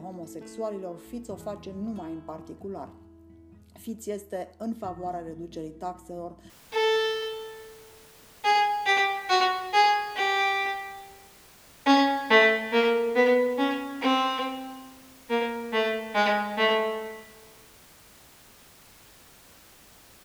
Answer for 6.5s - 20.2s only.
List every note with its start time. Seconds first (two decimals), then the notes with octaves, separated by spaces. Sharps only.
6.73 A4
8.44 G#4
8.86 G4
9.29 F#4
9.73 G#4
10.16 G4
11.86 C#4
12.30 A3
12.72 A#3
13.15 B3
13.58 C#4
14.02 C4
15.30 A#3
15.73 A3
16.15 G#3
16.57 A3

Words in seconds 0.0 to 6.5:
homosexualilor, Fitz o face numai în particular. Fitz este în favoarea reducerii taxelor